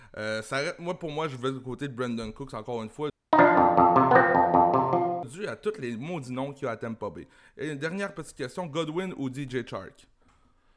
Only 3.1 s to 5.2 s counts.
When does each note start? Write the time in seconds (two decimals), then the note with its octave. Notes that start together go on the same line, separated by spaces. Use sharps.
3.33 D#4
3.39 F3 D4
3.57 F2
3.77 F2
3.96 C3
4.11 B3
4.15 F3 C4
4.35 F2
4.54 F2
4.74 C3
4.93 F3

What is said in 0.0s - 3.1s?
Euh, ça moi, pour moi, je vais du côté de Brandon Cooks encore une fois,